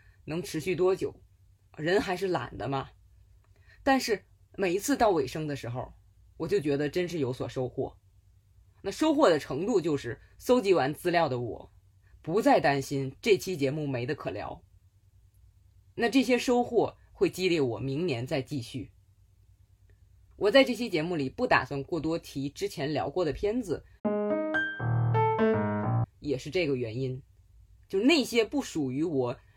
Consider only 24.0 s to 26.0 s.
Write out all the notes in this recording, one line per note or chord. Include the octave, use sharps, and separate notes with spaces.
G#3
D#4
G6
D#1
A4
A3
G#2
A#1